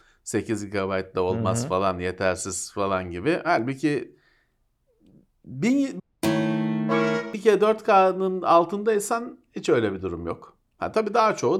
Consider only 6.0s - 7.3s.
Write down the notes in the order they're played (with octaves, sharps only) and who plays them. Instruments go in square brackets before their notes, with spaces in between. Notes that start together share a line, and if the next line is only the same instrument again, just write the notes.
[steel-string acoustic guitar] D#3 A3 [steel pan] E4 C#5
[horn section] C#4 E4 [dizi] A#4 [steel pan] C#5 C#6 D6